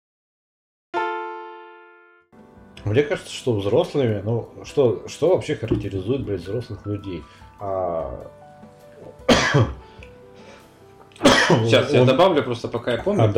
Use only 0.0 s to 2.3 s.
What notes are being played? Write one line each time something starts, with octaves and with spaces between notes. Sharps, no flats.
F4 A4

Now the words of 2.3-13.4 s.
мне кажется, что взрослыми, ну, что, что вообще характеризует, блядь, взрослых людей? А, Сейчас я он- добавлю просто пока я помню, А, да.